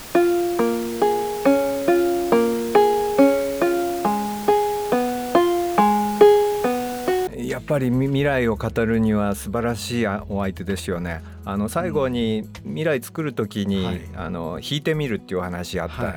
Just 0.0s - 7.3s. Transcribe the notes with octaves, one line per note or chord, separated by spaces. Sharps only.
F4
A#3
G#4
C#4
F4
A#3
G#4
C#4
F4
G#3
G#4
B3
F4
G#3
G#4
B3
F#4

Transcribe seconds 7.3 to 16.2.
やっぱりみ未来を語るには素晴らしいあお相手ですよね。あの最後に未来作る時に、はい。あの弾いてみるっていう話あった、はい。